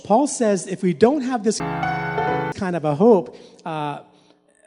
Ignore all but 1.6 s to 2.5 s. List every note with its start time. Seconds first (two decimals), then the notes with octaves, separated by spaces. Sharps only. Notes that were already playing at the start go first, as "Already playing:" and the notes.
Already playing: C#2 C#3 E3 A5
1.83 F#5
2.18 A4
2.27 C#3 E3 B4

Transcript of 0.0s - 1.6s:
Paul says if we don't have this